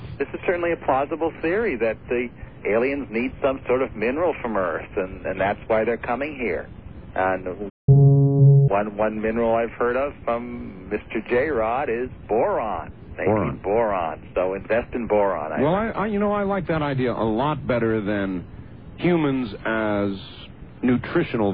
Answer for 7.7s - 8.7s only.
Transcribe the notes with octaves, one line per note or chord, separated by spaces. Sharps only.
C#3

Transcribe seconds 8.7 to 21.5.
one one mineral I've heard of from Mr. Jarod is boron. They Boron. need boron, so invest in boron. I Well, I, I, you know, I like that idea a lot better than humans as nutritional